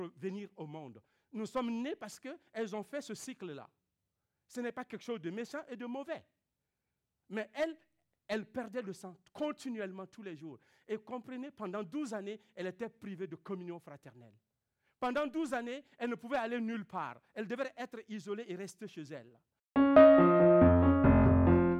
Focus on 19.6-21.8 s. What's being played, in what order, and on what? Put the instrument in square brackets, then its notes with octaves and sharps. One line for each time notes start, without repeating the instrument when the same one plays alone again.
[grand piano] C#4
[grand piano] C#4 [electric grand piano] D#5
[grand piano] F3
F3
F2
C#4
F1
F1
F3